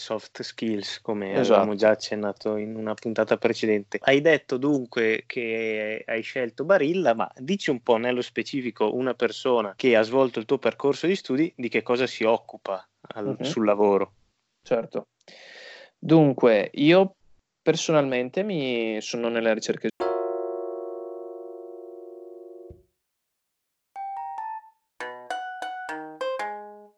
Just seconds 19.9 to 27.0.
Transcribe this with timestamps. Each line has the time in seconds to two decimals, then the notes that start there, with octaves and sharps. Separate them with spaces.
20.00 F4 F#4 A#4 C#5 E5
23.96 G5
24.17 A#5
24.38 A5
25.00 B2
25.30 F#5
25.62 F#5
25.89 D#3
26.21 C5
26.39 G#3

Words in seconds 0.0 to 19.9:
soft skills, come Esatto. avevamo già accennato in una puntata precedente. Hai detto dunque che hai scelto Barilla, ma dici un po' nello specifico una persona che ha svolto il tuo percorso di studi, di che cosa si occupa al- Mhm. sul lavoro? Certo. Dunque, io personalmente mi sono nella ricerca e